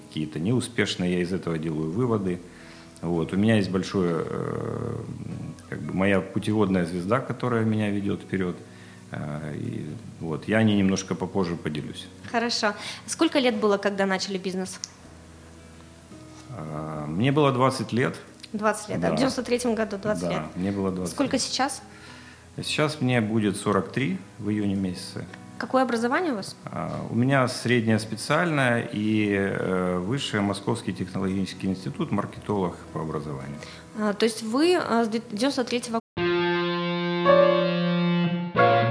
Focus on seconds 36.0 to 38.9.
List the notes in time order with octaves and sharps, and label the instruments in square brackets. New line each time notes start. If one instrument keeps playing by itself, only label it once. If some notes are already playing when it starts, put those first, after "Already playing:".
[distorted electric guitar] F3
[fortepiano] C#5 D5
[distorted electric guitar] A#2 [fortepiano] B4 C#5 F5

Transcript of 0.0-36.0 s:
какие-то неуспешные. Я из этого делаю выводы. Вот. У меня есть большое, э, как бы моя путеводная звезда, которая меня ведет вперед. И вот я о ней немножко попозже поделюсь. Хорошо. Сколько лет было, когда начали бизнес? Мне было 20 лет. 20 лет, да. да. В 93 году 20 да, лет. мне было 20 Сколько лет. сейчас? Сейчас мне будет 43 в июне месяце. Какое образование у вас? А, у меня среднее специальное и э, высшее Московский технологический институт, маркетолог по образованию. А, то есть вы а, с 93 -го